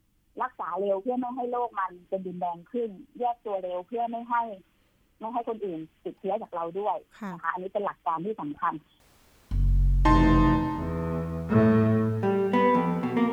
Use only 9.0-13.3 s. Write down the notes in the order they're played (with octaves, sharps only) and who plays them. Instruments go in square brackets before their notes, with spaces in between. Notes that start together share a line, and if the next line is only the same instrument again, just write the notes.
[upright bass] F#1
[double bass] F1 E3 [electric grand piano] D#4 A5 C6
[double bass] E2
A2
[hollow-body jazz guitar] G3
B3
F2
B2
A#3